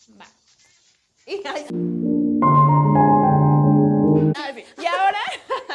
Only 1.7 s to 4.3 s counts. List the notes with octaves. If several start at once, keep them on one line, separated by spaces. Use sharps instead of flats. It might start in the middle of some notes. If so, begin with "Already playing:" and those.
Already playing: F3 A#3 D4
A#3 D4
D3 C6
A#5
G#3 D4
G#5
D3 G5
G#3 D4
D#3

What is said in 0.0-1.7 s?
Va. Y, ay, sí.